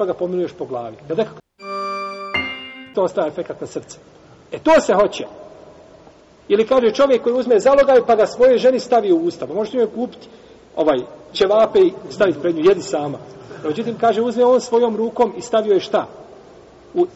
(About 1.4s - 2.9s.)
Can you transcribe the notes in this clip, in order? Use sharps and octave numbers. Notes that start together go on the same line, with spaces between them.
G3 D6
C4 C7 F7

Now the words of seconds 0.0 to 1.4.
pa ga pominuješ po glavi. Da nekako